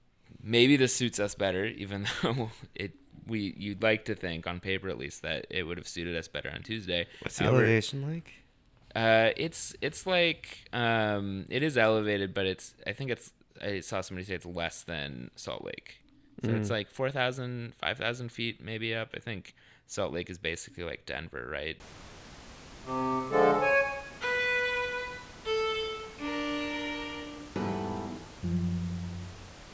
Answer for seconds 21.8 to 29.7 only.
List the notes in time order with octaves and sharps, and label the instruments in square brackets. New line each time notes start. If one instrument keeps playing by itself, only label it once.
[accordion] C3
D3 F3 G#3 A4
C#5 G#5
[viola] B4
A4
[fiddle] D4 A#4
[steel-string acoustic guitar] E2 G#2 G3 A4 B4
[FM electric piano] F#2 F3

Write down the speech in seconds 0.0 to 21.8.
maybe this suits us better, even though it we you'd like to think on paper at least that it would have suited us better on Tuesday. What's the elevation like? uh, it's it's like um, it is elevated, but it's I think it's I saw somebody say it's less than Salt Lake, so it's like 4,000, 5,000 feet maybe up. I think Salt Lake is basically like Denver, right?